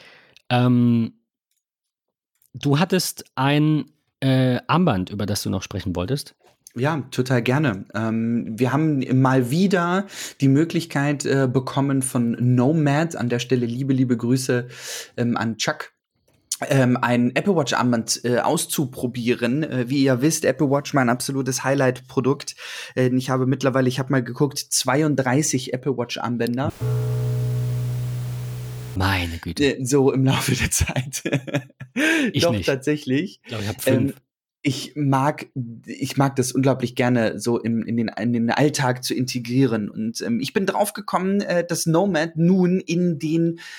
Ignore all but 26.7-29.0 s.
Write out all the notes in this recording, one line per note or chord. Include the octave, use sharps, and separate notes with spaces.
B1 B2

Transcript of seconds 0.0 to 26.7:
Ähm, du hattest ein äh, Armband, über das du noch sprechen wolltest. Ja, total gerne. Ähm, wir haben mal wieder die Möglichkeit äh, bekommen von Nomad, an der Stelle liebe, liebe Grüße ähm, an Chuck, ähm, ein Apple Watch Armband äh, auszuprobieren. Äh, wie ihr wisst, Apple Watch mein absolutes Highlight-Produkt. Äh, ich habe mittlerweile, ich habe mal geguckt, 32 Apple Watch Armbänder.